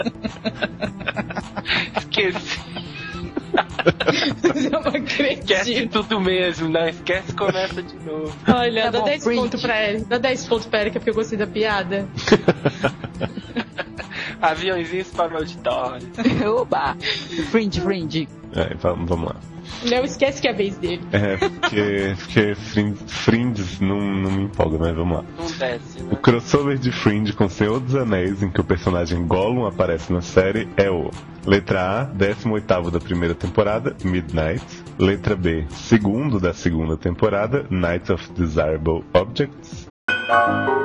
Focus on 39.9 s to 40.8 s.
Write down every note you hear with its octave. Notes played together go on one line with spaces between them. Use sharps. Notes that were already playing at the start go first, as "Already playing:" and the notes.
F#6 D#7 G7
D5 F5 G#5 C#6 D#6 F#6
G#1
G4 G#4 A#5